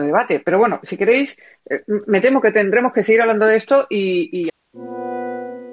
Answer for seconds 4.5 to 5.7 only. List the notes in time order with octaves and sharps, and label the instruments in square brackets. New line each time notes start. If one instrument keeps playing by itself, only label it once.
[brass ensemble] A#2 B3 C4 B4